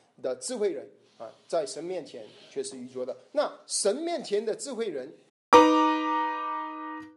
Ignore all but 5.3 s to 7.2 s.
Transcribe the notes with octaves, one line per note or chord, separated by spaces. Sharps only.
D#4 B4 A#5 D6